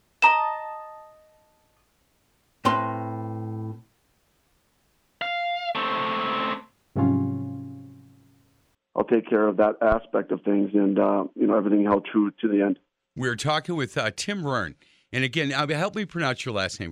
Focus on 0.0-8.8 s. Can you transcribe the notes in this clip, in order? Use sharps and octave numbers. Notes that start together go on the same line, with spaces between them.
D#5 A5 A#5 D#6 E7
A2 C4 B4 C6
F5
A3 C4
G#2 C3 F3 F#3 C#4 F4